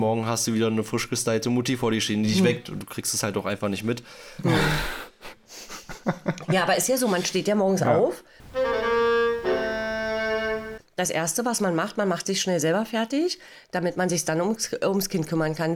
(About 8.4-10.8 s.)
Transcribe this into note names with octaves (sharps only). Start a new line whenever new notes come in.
C4
A#3
A3
A#3
C3 F#3 A3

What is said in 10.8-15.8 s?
Das Erste, was man macht, man macht sich schnell selber fertig, damit man sich dann ums, ums Kind kümmern kann.